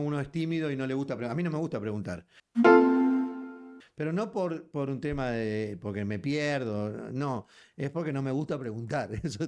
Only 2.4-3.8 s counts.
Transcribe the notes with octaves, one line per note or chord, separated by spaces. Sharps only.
A#3
C4 F4 A4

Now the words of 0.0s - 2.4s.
Uno es tímido y no le gusta preguntar. A mí no me gusta preguntar.